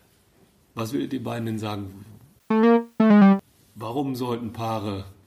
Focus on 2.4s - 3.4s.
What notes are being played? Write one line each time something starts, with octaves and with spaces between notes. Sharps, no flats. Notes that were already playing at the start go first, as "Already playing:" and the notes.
A3
A#3
A3
G#3
G3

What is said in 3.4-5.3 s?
Warum sollten Paare